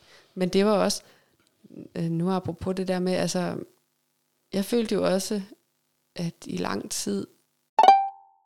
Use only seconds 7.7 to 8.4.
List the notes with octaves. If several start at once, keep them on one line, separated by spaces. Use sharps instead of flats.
F#5 G5 A5